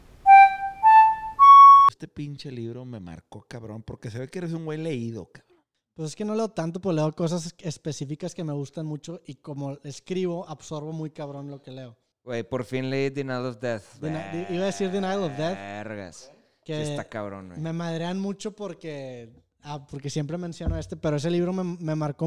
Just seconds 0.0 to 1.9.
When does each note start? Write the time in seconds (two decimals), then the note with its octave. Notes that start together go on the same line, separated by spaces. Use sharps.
0.27 G5
0.83 A5
1.40 C#6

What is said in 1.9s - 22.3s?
Este pinche libro me marcó, cabrón, porque se ve que eres un güey leído, cabrón. Pues es que no leo tanto, pues leo cosas específicas que me gustan mucho y como escribo, absorbo muy cabrón lo que leo. Güey, por fin leí Denial of Death. Deni- iba a decir Denial of Death. Vergas. Que sí está cabrón, güey. Me madrean mucho porque, ah, porque siempre menciono este, pero ese libro me, me marcó